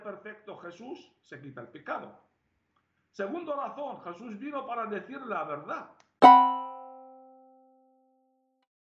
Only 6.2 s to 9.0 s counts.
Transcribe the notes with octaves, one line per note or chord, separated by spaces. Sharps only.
C4 F#5 B5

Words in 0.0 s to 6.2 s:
perfecto, Jesús, se quita el pecado. Segunda razón, Jesús vino para decir la verdad.